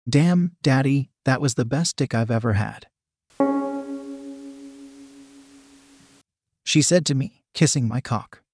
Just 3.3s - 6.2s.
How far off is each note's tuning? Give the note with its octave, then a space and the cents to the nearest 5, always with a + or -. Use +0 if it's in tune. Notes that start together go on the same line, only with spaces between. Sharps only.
C#4 +0 G#4 -25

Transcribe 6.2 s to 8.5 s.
She said to me, kissing my cock.